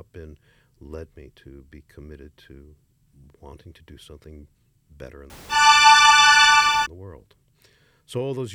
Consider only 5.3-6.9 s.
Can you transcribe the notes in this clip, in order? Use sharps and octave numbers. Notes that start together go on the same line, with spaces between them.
A5 D6 F#6